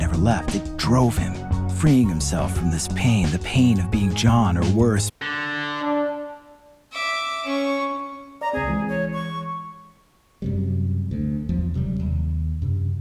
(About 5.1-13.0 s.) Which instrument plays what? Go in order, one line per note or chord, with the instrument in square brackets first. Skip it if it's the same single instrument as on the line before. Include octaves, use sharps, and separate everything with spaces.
[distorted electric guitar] D3
[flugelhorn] D4
[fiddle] E5 D6
C#4 C#6
[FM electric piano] D5 [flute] A#5
[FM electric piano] C#2 C4 [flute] G#4
[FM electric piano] E3 G#3
[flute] C#5
C#6
[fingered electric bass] F#2 C3 G3
D2
E2 F3
D#1 C3 F#3 G3
D#2
F#2 C3